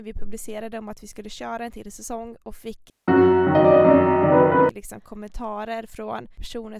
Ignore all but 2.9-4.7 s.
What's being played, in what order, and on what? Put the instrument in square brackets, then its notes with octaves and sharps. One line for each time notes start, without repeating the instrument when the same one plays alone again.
[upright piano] F#2 F#4
D#3 F#3
D#5
D5
D#5
F#2 D5
D#3 F#3 D5
B4
A#4
B4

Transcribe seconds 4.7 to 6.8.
liksom kommentarer från personer